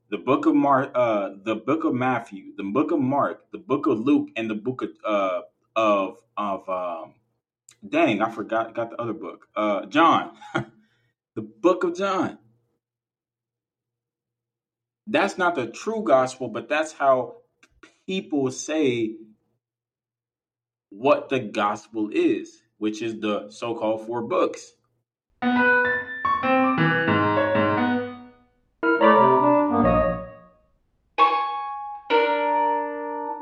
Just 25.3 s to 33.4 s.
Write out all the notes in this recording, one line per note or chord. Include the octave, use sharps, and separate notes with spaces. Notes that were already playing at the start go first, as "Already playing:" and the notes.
B3
B4
A6
C#6
C4
D6
E3
G#2
C#5
G#2
B3
E4 A#4 F6
A3 C#5 D5 A#5 B5 D6
C3
D4
G2 A#3 B3
A#1 C#5 D#5 D#6
G#5 C#6
D4 A#4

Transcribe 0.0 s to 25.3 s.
the book of Mark, uh, the book of Matthew, the book of Mark, the book of Luke, and the book of uh, of of um, dang, I forgot got the other book, uh, John, the book of John. That's not the true gospel, but that's how people say what the gospel is, which is the so-called four books.